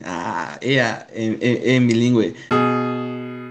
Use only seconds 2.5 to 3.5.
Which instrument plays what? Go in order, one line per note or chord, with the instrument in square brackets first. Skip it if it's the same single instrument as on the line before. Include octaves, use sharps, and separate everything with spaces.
[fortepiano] B2 G#4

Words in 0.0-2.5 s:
Ah, ella, en, en- en bilingüe.